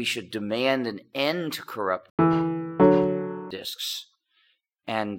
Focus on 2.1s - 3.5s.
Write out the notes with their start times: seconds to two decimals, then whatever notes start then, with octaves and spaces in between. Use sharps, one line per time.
2.19 E3
2.80 D3 F#3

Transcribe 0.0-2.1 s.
should demand an end to corrupt